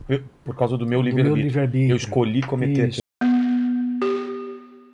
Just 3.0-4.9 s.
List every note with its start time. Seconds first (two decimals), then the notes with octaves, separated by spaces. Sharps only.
3.21 B3
4.02 G4